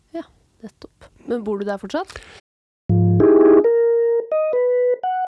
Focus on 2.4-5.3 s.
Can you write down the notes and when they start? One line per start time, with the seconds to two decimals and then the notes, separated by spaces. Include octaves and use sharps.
2.89 G#2 F3
3.20 D#4 E4 G4 G#4
3.64 A#4
4.32 D#5
4.53 B4
5.03 F#5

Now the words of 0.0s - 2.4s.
Ja, nettopp. Men bor du der fortsatt?